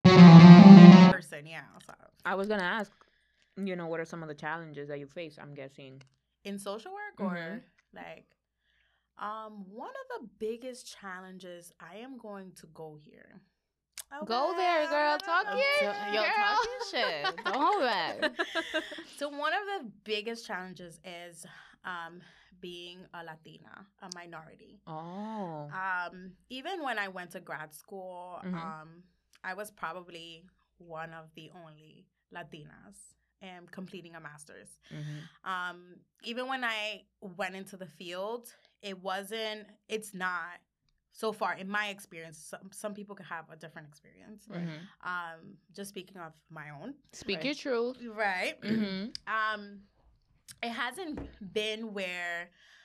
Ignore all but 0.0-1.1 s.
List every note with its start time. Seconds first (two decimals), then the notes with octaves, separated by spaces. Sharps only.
0.05 F#3
0.17 F3
0.27 E3
0.39 F3
0.58 G#3
0.62 G3
0.77 F3
0.91 F#3